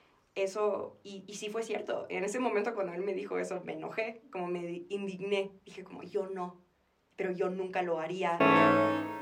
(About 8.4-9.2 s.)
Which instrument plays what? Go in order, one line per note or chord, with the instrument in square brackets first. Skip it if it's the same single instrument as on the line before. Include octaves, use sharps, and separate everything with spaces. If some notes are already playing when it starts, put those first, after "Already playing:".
Already playing: [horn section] G#2 E3 A3 C#4
D#4